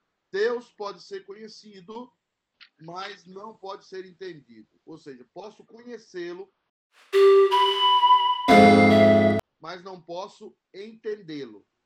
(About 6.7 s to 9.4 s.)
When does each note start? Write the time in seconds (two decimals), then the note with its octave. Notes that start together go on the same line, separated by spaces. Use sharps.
7.13 G4
7.51 B5
8.48 F2 G#2 F5
8.90 E5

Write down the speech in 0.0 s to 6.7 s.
Deus pode ser conhecido, mas não pode ser entendido. Ou seja, posso conhecê-lo,